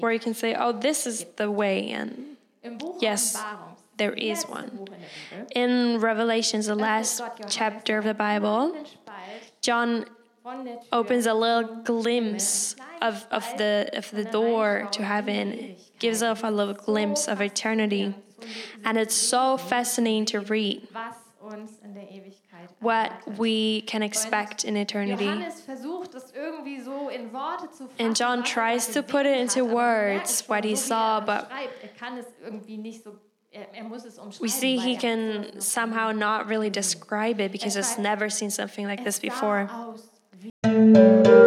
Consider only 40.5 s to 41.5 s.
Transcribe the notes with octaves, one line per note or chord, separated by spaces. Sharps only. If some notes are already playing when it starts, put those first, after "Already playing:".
A3
G3 C#5 D5
G3 A#4